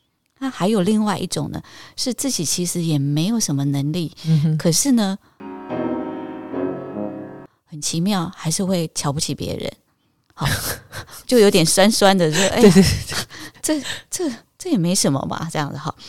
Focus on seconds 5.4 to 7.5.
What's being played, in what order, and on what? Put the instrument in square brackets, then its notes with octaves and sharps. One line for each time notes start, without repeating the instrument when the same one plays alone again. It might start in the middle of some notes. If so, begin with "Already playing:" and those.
Already playing: [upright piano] G#2 F#3 C#4
[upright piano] A1 A2 F#3 C4 D#4 [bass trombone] E2
[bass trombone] F#2 [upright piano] C#3 F#3 C#4 E4 C5
[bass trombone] G#2